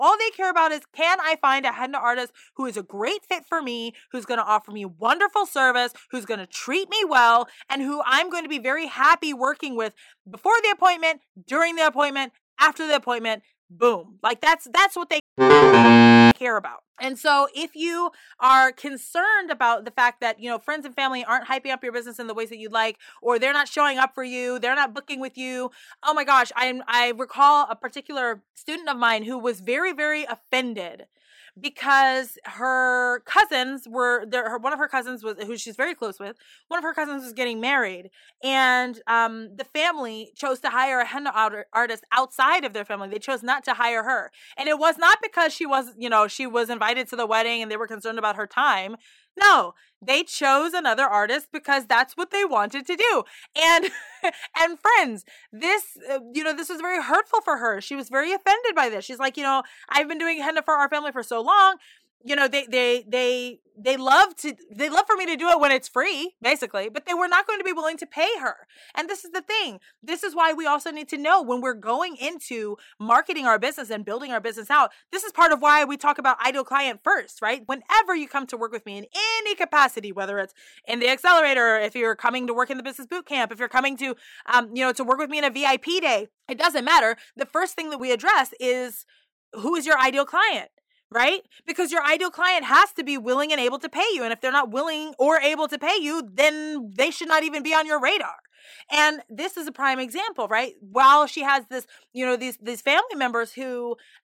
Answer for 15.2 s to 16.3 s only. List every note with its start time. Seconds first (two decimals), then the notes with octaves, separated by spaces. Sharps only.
15.40 C3
15.49 D3
15.61 C3
15.72 A#2
15.84 A#2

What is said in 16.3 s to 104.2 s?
care about. And so if you are concerned about the fact that you know friends and family aren't hyping up your business in the ways that you'd like or they're not showing up for you they're not booking with you oh my gosh i i recall a particular student of mine who was very very offended because her cousins were there her, one of her cousins was who she's very close with one of her cousins was getting married. And um, the family chose to hire a henna artist outside of their family. They chose not to hire her. And it was not because she was you know she was invited to the wedding and they were concerned about her time No, they chose another artist because that's what they wanted to do. And and friends, this uh, you know, this was very hurtful for her. She was very offended by this. She's like, you know, I've been doing henna for our family for so long you know they they they they love to they love for me to do it when it's free basically but they were not going to be willing to pay her. And this is the thing this is why we also need to know when we're going into marketing our business and building our business out this is part of why we talk about ideal client first right? Whenever you come to work with me in any capacity whether it's in the accelerator if you're coming to work in the business boot camp if you're coming to um, you know to work with me in a vip day it doesn't matter. The first thing that we address is who is your ideal client right? Because your ideal client has to be willing and able to pay you. And if they're not willing or able to pay you, then they should not even be on your radar. And this is a prime example, right? While she has this, you know, these these family members who